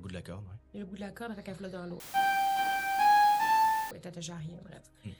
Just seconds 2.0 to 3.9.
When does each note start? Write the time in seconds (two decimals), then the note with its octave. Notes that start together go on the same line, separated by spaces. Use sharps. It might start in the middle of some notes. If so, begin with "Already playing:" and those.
2.15 G5
2.57 G5
2.99 G#5
3.41 A5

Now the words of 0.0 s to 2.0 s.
l'eau? bout de la corde, oui. Le bout de la corde, elle fait qu'elle flotte dans l'eau.